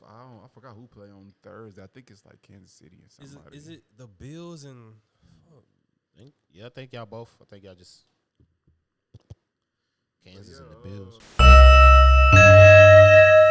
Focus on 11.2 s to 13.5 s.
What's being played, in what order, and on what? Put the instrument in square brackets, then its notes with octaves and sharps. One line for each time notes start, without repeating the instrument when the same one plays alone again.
[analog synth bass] C2 [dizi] D#5 [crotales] E6 E7
[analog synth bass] G2 [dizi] D#5 [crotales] G#6 E7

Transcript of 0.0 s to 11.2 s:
I don't. I forgot who play on Thursday. I think it's like Kansas City and Is it somebody. is it the Bills and Think- Yeah, I think y'all both. I think y'all just Kansas and the Bills.